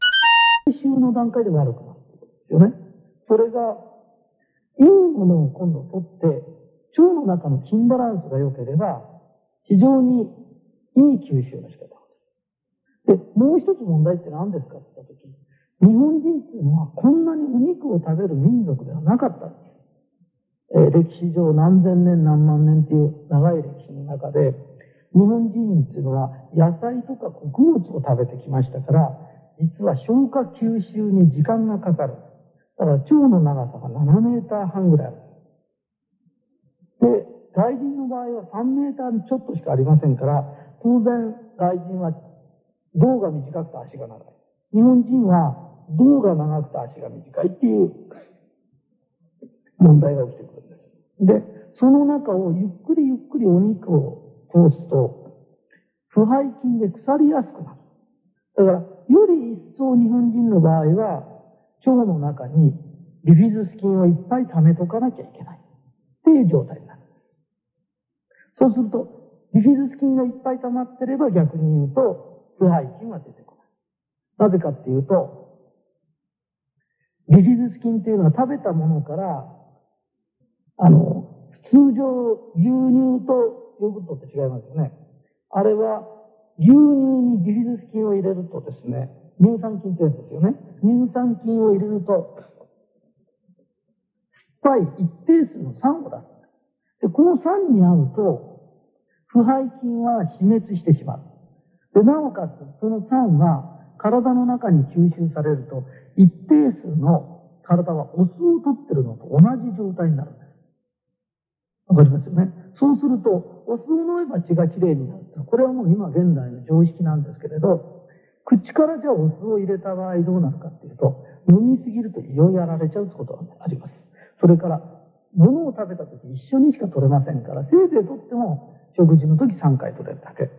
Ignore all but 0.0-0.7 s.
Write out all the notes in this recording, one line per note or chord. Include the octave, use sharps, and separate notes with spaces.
F#6
G6
A#5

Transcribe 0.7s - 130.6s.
収の段階で悪くなるということですよね。それが、いいものを今度取って、腸の中の筋バランスが良ければ、非常にいい吸収の仕方で、もう一つ問題って何ですかって言ったとき、日本人っていうのはこんなにお肉を食べる民族ではなかったんです。えー、歴史上何千年何万年っていう長い歴史の中で、日本人っていうのは野菜とか穀物を食べてきましたから、実は消化吸収に時間がかかる。だから腸の長さが7メーター半ぐらいある。で、外人の場合は3メーターちょっとしかありませんから、当然外人は胴が短くて足が長い。日本人は胴が長くて足が短いっていう問題が起きてくるんです。で、その中をゆっくりゆっくりお肉を通すと、腐敗菌で腐りやすくなる。だから、より一層日本人の場合は、腸の中にビフィズス菌をいっぱい溜めとかなきゃいけない。っていう状態になる。そうすると、ビフィズス菌がいっぱい溜まってれば逆に言うと、腐敗菌は出てこない。なぜかっていうと、ビフィズス菌っていうのは食べたものから、あの、通常牛乳とヨーグルトって違いますよね。あれは牛乳にビフィズス菌を入れるとですね、乳酸菌ってやつですよね。乳酸菌を入れると、酸っぱい一定数の酸を出す。で、この酸に合うと、腐敗菌は死滅してしまう。で、なおかつ、その酸は体の中に吸収されると、一定数の体はお酢を取ってるのと同じ状態になるんです。わかりますよね？そうすると、お酢を飲めば血がきれいになる。これはもう今現代の常識なんですけれど、口からじゃあお酢を入れた場合どうなるかっていうと、飲みすぎると胃をやられちゃうってことがあります。それから、物を食べた時一緒にしか取れませんから、せいぜい取っても食事の時3回取れるだけ。